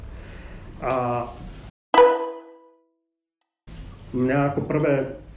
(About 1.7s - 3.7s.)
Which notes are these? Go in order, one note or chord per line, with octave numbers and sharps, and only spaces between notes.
E4 B4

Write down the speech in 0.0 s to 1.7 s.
A